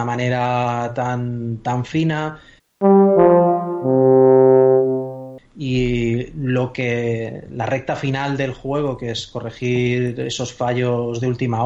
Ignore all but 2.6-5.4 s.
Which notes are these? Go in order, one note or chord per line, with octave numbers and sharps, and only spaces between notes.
G3
F3
C3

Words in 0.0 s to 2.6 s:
manera tan, tan fina